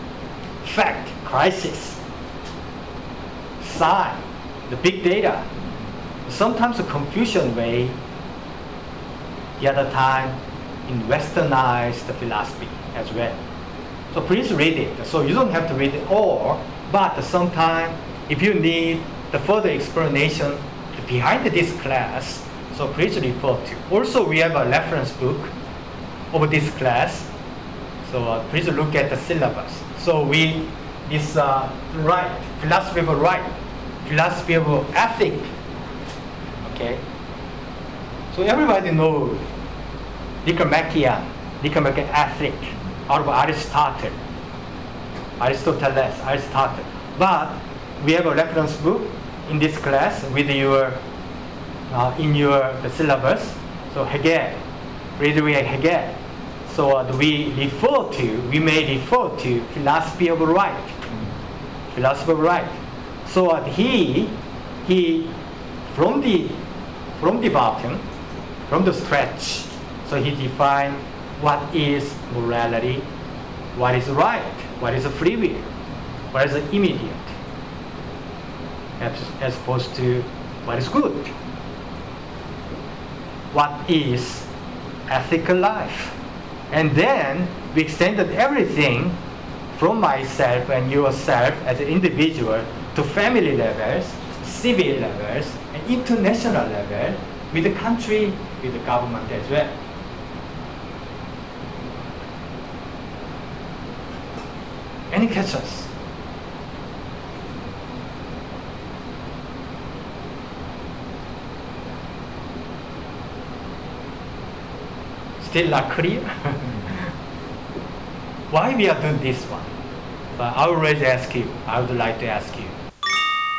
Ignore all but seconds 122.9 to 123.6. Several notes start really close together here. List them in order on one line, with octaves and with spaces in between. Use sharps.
D6 A#6 C#7 D#6 F7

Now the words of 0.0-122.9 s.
Fact, crisis, sign, the big data. Sometimes a confusion way. The other time, in westernized philosophy as well. So please read it. So you don't have to read it all, but sometimes if you need the further explanation behind this class, so please refer to. Also, we have a reference book of this class. So uh, please look at the syllabus. So we, this uh, right, philosophy of right, philosophy of ethic. Okay. So everybody knows Nicomachean, Nicomachean ethic of Aristotle, Aristoteles, Aristotle. But we have a reference book in this class with your uh, in your the syllabus. So Hegel, Friedrich Hegel. So uh, we refer to, we may refer to philosophy of right. Philosophy of right. So uh, he, he, from the, from the bottom, from the stretch, so he defined what is morality, what is right, what is free will, what is immediate, as, as opposed to what is good. What is ethical life. And then we extended everything from myself and yourself as an individual to family levels, civil levels, and international level with the country, with the government as well. Questions? still not clear? why we are doing this one? I ask you, I would like to ask you,